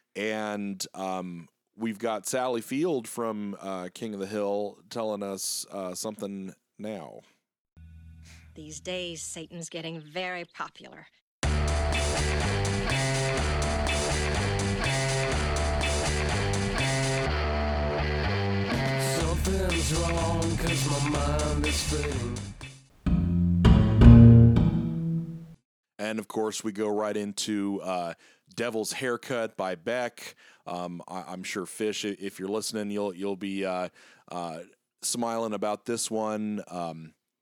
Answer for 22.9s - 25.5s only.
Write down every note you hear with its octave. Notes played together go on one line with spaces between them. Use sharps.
F2
A2
E2 A#2
E3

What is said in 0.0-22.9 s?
and um, we've got Sally Field from uh, King of the Hill telling us uh, something now. These days, Satan's getting very popular. Something's wrong, cause my mind is fading.